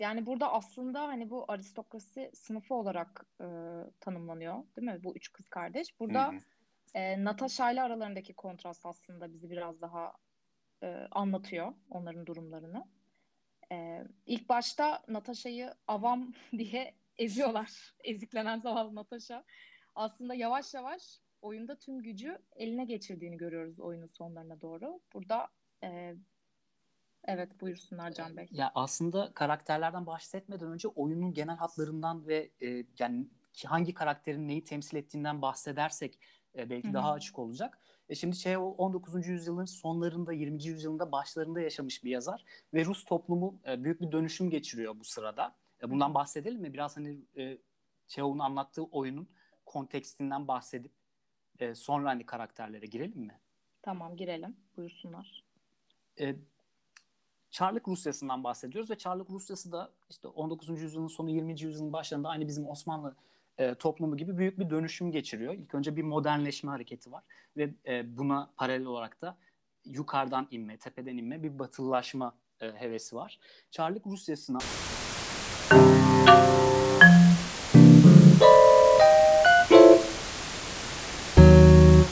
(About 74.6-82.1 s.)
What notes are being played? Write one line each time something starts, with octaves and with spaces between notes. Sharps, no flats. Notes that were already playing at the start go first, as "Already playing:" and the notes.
G2 C3 D#3
F#4 F5 D6
F3
C3 E3 A#3 D4
D3 D#3 F3 F#3 G#3
A4 C5 D5 D#5 B5
D#5 G5
F5 F#6
E4 F4 A4 C5 C#5 E5
D#2 D#3 F#3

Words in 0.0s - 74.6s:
yani burada aslında hani bu aristokrasi sınıfı olarak e, tanımlanıyor değil mi? Bu üç kız kardeş. Burada e, Natasha ile aralarındaki kontrast aslında bizi biraz daha e, anlatıyor onların durumlarını. E, ilk başta Natasha'yı avam diye eziyorlar. Eziklenen zavallı Natasha. Aslında yavaş yavaş oyunda tüm gücü eline geçirdiğini görüyoruz oyunun sonlarına doğru. Burada e, Evet buyursunlar Can Bey. Ya aslında karakterlerden bahsetmeden önce oyunun genel hatlarından ve e, yani hangi karakterin neyi temsil ettiğinden bahsedersek e, belki Hı-hı. daha açık olacak. E şimdi şey 19. yüzyılın sonlarında 20. yüzyılında başlarında yaşamış bir yazar ve Rus toplumu e, büyük bir dönüşüm geçiriyor bu sırada. E, bundan bahsedelim mi? Biraz hani e, Çehov'un anlattığı oyunun kontekstinden bahsedip e, sonra hani karakterlere girelim mi? Tamam girelim. Buyursunlar. E, Çarlık Rusyası'ndan bahsediyoruz ve Çarlık Rusyası da işte 19. yüzyılın sonu 20. yüzyılın başlarında aynı bizim Osmanlı e, toplumu gibi büyük bir dönüşüm geçiriyor. İlk önce bir modernleşme hareketi var ve e, buna paralel olarak da yukarıdan inme, tepeden inme bir batılılaşma e, hevesi var. Çarlık Rusyası'nı